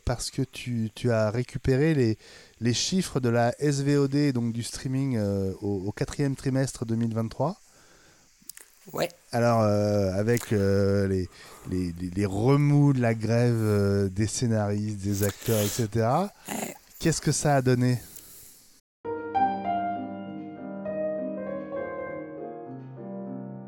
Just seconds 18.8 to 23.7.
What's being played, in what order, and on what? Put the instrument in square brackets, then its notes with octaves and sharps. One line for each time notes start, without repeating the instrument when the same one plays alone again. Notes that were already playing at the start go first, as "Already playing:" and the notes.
[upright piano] G#2 [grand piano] A#4
[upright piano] G3 C4 G4 [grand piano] G5
[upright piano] G#2 [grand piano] F5
[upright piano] G3 C4 G4
D#3
G3 C4 D#4
[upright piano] D#3 [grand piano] D#5
[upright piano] G3 C4 D#4
[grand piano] C5
[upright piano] D#3 [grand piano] C#5
[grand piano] C#5
[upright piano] A#3 F4 G#4 [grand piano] C5
[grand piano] C5
[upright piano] D#3 [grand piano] C#5
[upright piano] A#3 F4 G#4
C3
G3 A#3 F4
C3